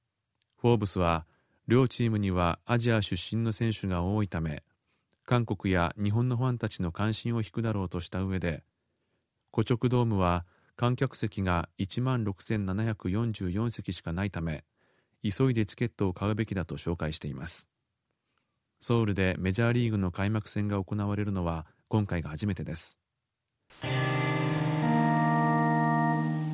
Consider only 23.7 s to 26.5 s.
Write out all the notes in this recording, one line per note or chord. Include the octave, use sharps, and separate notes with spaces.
C3 D#3 D4
A#3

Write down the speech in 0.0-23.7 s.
フォーブスは両チームにはアジア出身の選手が多いため韓国や日本のファンたちの関心を引くだろうとした上で古直ドームは 観客席が1万6744席しかないため 急いでチケットを買うべきだと紹介しています。ソウルでメジャーリーグの開幕戦が行われるのは今回が初めてです。